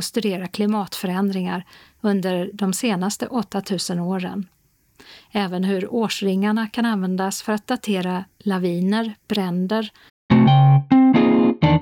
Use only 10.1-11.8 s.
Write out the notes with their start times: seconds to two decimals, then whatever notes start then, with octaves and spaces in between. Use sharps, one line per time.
10.31 C3 A3 C4 F#4
10.46 C#3 G5
10.92 C4
11.14 A#3 C4 D#4 F4 G#4
11.63 E2 D#3 D4